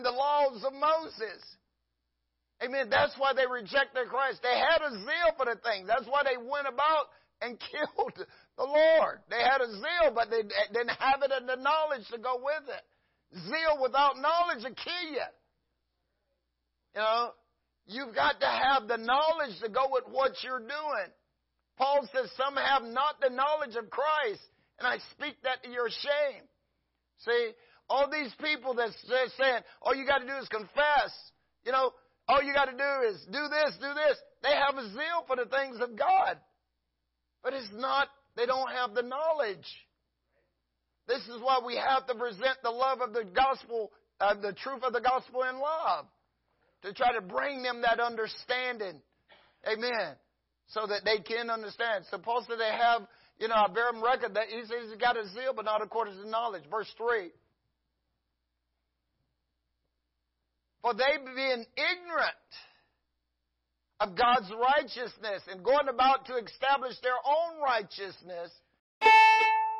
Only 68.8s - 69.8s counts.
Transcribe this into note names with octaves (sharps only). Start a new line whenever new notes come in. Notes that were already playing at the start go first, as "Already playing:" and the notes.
A4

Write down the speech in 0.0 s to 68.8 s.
the laws of Moses. Amen. That's why they rejected Christ. They had a zeal for the thing. That's why they went about and killed the Lord. They had a zeal, but they didn't have it and the knowledge to go with it. Zeal without knowledge will kill you. You know, you've got to have the knowledge to go with what you're doing. Paul says, some have not the knowledge of Christ, and I speak that to your shame. See, all these people that's saying, all you got to do is confess. You know, all you got to do is do this, do this. They have a zeal for the things of God. But it's not, they don't have the knowledge. This is why we have to present the love of the gospel, uh, the truth of the gospel in love. To try to bring them that understanding. Amen. So that they can understand. Suppose that they have, you know, I bear them record that he says he's got a zeal, but not according to knowledge. Verse 3. For they being ignorant of God's righteousness and going about to establish their own righteousness,